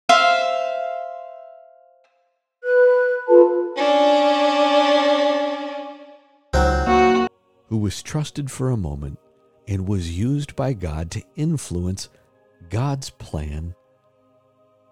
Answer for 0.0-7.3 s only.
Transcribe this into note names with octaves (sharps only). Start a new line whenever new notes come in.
C5 E5 F5
B4 F#6
F4 A4 B4 A5
C#4 D4
C#2 D#3 F#3 C4
A#3 F#4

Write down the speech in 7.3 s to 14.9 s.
who was trusted for a moment and was used by God to influence God's plan